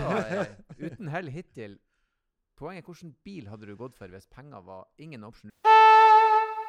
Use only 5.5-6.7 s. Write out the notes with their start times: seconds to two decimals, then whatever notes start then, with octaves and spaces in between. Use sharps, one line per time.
5.67 A4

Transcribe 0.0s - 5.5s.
Jeg også, uten hell hittil. Poenget er hvilken bil hadde du gått for hvis penger var ingen option?